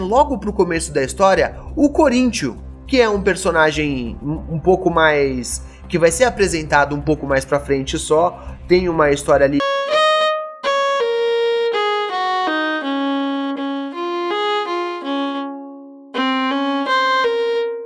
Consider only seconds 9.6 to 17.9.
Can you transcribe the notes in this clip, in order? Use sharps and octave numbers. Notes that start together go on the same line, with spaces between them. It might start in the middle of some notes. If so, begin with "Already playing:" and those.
Already playing: C#5
D#5
C#5
A#4
G#4
F#4
D#4
C#4
C#4
F4
G#4
F4
C#4
C4
C#4
C5
A#4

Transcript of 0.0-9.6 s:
logo para o começo da história o Coríntio, que é um personagem um pouco mais que vai ser apresentado um pouco mais pra frente só. Tem uma história ali